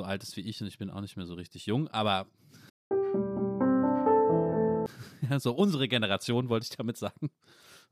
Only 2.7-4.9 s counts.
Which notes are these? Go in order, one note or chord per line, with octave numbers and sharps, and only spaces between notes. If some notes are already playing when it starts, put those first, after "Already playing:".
G4
G3
G3
C4
D4
A4
E3
A3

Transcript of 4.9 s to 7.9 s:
ja, so unsere Generation wollte ich damit sagen